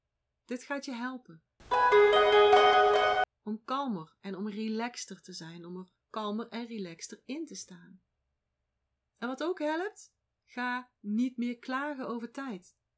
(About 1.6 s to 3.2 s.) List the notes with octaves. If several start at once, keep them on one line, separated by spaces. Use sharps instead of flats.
B4 G#5
G#4
D#5 F#5
G#4
D#5 F#5
G#4
D#5 F#5